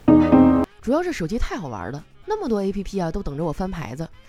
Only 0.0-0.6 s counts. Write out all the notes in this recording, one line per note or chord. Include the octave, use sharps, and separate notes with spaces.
E2 D#4
E2 C4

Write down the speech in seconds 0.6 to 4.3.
主要是手机太好玩了，那么多 A P P 啊都等着我翻牌子，